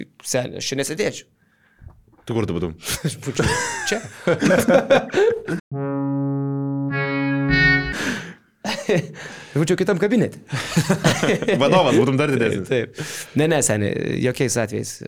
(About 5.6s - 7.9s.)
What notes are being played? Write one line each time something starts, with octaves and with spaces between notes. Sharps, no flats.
C#3
C#3 C#4
A1 F#4